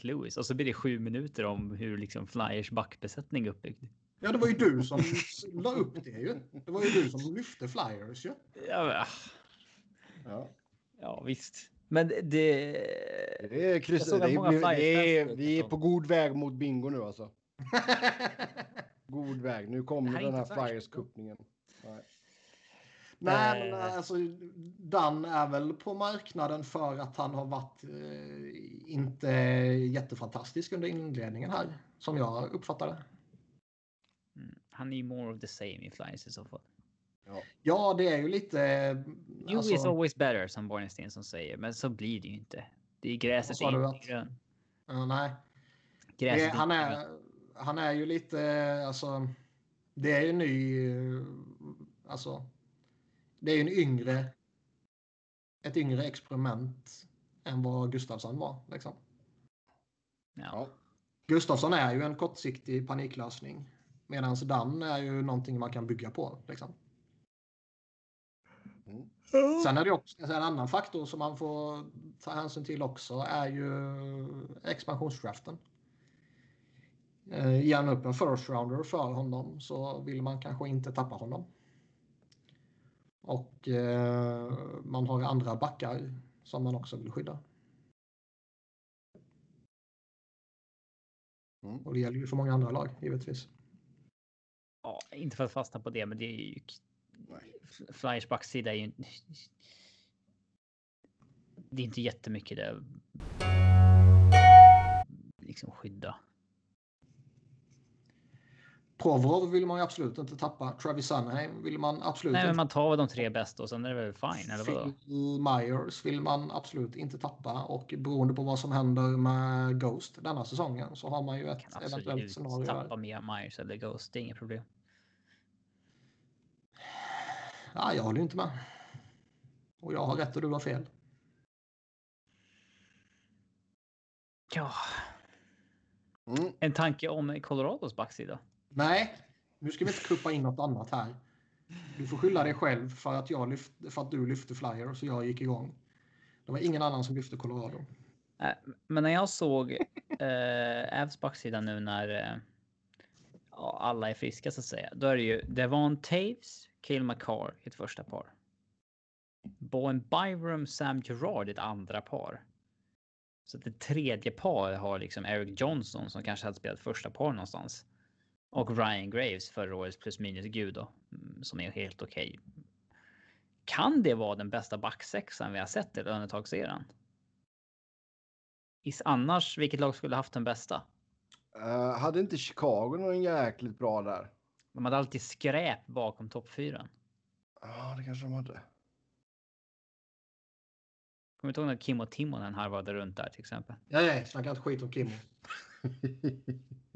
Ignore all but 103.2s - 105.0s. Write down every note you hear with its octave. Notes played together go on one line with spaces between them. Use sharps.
F#2 F#3
F#4 A#4 F#5